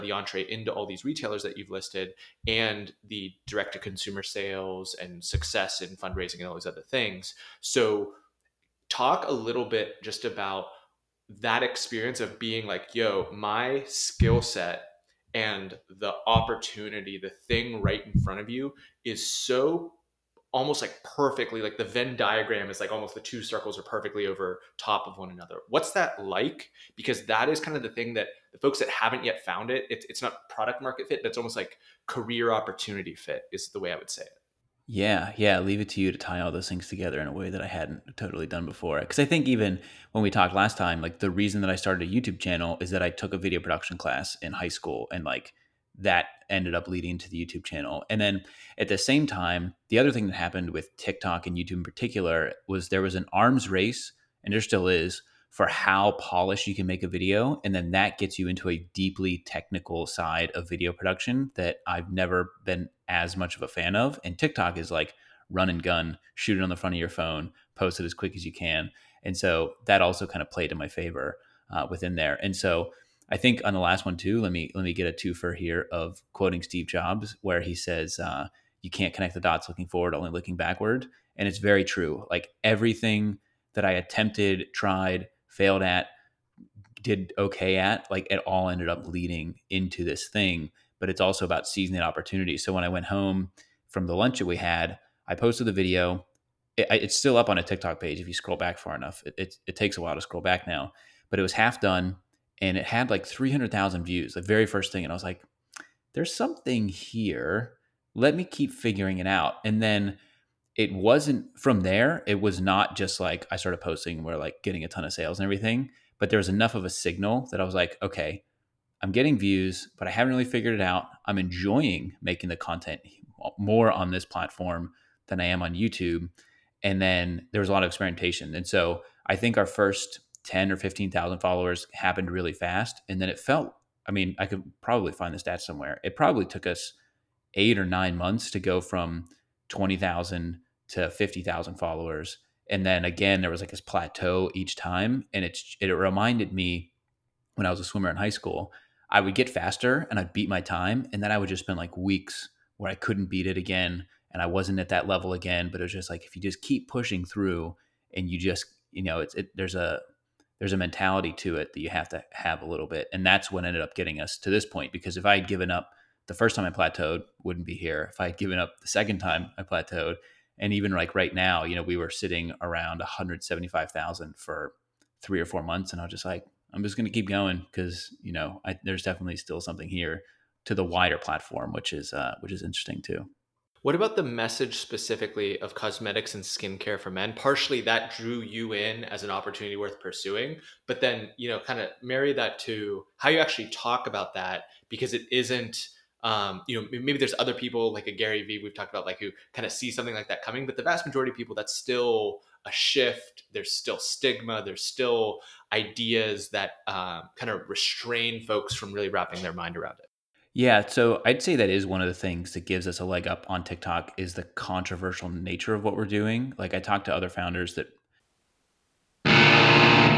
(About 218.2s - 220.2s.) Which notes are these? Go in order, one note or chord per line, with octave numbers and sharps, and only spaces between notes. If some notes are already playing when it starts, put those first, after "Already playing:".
D2 A#2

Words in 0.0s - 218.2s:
the entree into all these retailers that you've listed and the direct to consumer sales and success in fundraising and all these other things. So, talk a little bit just about that experience of being like, yo, my skill set and the opportunity, the thing right in front of you is so almost like perfectly like the Venn diagram is like almost the two circles are perfectly over top of one another. What's that like? Because that is kind of the thing that the folks that haven't yet found it, it's, it's not product market fit, it's almost like career opportunity fit is the way I would say it. Yeah, yeah. Leave it to you to tie all those things together in a way that I hadn't totally done before. Because I think even when we talked last time, like the reason that I started a YouTube channel is that I took a video production class in high school, and like that ended up leading to the YouTube channel. And then at the same time, the other thing that happened with TikTok and YouTube in particular was there was an arms race, and there still is, for how polished you can make a video. And then that gets you into a deeply technical side of video production that I've never been as much of a fan of. And TikTok is like run and gun, shoot it on the front of your phone, post it as quick as you can. And so that also kind of played in my favor uh, within there. And so I think on the last one too, let me let me get a twofer here of quoting Steve Jobs, where he says, uh, "You can't connect the dots looking forward, only looking backward," and it's very true. Like everything that I attempted, tried, failed at, did okay at, like it all ended up leading into this thing. But it's also about seizing that opportunity. So when I went home from the lunch that we had, I posted the video. It, it's still up on a TikTok page if you scroll back far enough. It, it, it takes a while to scroll back now, but it was half done and it had like 300,000 views, the very first thing. And I was like, there's something here. Let me keep figuring it out. And then it wasn't from there. It was not just like I started posting where like getting a ton of sales and everything, but there was enough of a signal that I was like, okay, I'm getting views, but I haven't really figured it out. I'm enjoying making the content more on this platform than I am on YouTube. And then there was a lot of experimentation. And so I think our first 10 or 15,000 followers happened really fast. And then it felt, I mean, I could probably find the stats somewhere. It probably took us eight or nine months to go from 20,000 to 50,000 followers. And then again, there was like this plateau each time. And it's, it reminded me when I was a swimmer in high school, I would get faster and I'd beat my time. And then I would just spend like weeks where I couldn't beat it again. And I wasn't at that level again. But it was just like, if you just keep pushing through and you just, you know, it's, it, there's a, there's a mentality to it that you have to have a little bit. And that's what ended up getting us to this point. Because if I had given up the first time I plateaued, wouldn't be here. If I had given up the second time I plateaued, and even like right now, you know, we were sitting around 175,000 for three or four months. And I was just like, I'm just going to keep going because, you know, I, there's definitely still something here to the wider platform, which is, uh, which is interesting too. What about the message specifically of cosmetics and skincare for men? Partially that drew you in as an opportunity worth pursuing, but then, you know, kind of marry that to how you actually talk about that because it isn't, um, you know, maybe there's other people like a Gary Vee we've talked about, like who kind of see something like that coming, but the vast majority of people, that's still a shift. There's still stigma. There's still ideas that um, kind of restrain folks from really wrapping their mind around it. Yeah, so I'd say that is one of the things that gives us a leg up on TikTok is the controversial nature of what we're doing. Like I talk to other founders that